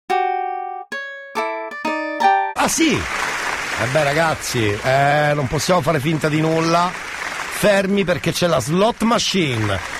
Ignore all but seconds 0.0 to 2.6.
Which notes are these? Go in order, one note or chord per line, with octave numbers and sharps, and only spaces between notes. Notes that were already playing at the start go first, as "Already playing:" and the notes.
F#4 G4
C#5
E4 A4 D6
D5
D#4 D5
G4 G5 A5 A#5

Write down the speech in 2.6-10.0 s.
Ah sì! E beh ragazzi, eh, non possiamo fare finta di nulla. Fermi perché c'è la slot machine.